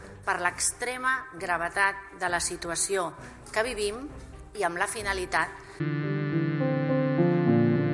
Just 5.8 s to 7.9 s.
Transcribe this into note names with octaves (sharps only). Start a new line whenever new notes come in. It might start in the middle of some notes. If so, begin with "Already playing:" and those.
Already playing: D3 E3 F4
G3
E3
C4
C4
F3
A#2
A#2